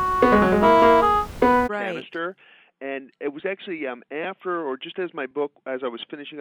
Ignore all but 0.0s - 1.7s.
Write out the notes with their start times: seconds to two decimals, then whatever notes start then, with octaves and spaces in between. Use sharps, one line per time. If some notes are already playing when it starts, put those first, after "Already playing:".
Already playing: F#4
0.22 B3
0.32 G#3
0.42 F#3
0.52 G#3
0.62 A#3 E4
0.82 A#3
1.02 G#4
1.42 B3 B4